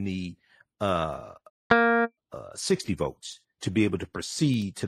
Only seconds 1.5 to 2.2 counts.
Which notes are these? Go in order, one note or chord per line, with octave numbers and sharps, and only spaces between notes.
A#3